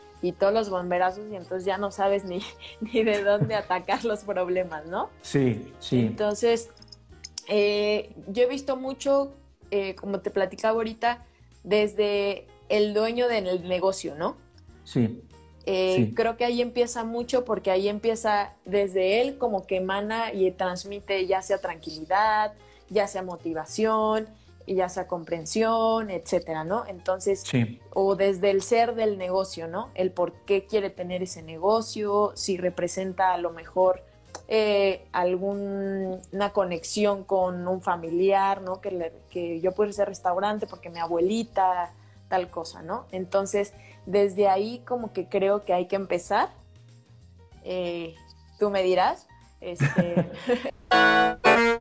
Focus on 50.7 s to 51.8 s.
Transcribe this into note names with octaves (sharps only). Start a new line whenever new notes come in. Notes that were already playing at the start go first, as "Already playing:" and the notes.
E3 A3 B4 C#5 F#5
C#3 A3 D4 F#4 G#4 B4
A#3